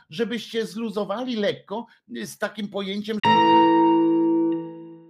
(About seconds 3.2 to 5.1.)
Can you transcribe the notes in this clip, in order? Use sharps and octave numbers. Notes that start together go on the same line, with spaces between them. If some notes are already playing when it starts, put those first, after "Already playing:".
E3 A3 A#5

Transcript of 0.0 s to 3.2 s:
żebyście zluzowali lekko z takim pojęciem,